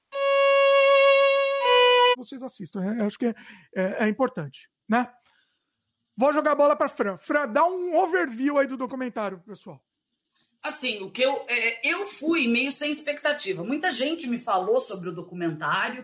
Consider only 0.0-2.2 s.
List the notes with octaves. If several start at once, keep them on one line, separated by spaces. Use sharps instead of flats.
C#5
B4